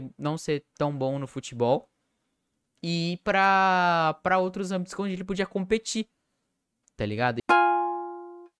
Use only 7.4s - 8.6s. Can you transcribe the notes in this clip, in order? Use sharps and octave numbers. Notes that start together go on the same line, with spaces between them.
F4 G#5